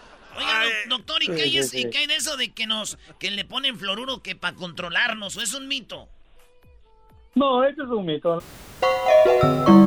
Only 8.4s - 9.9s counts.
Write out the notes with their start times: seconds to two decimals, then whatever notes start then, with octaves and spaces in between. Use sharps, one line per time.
8.82 C5 F#5 B5 C#6
9.06 D#5 E5 F#5
9.25 F#4 B4 E5 F#5
9.41 D3 E6
9.66 G3 E4 D5 C#6